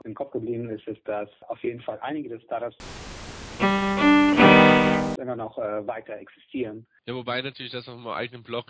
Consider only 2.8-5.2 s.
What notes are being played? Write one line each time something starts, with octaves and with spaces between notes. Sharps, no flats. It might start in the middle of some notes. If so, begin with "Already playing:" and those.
G3
D4
D#3 G3 B3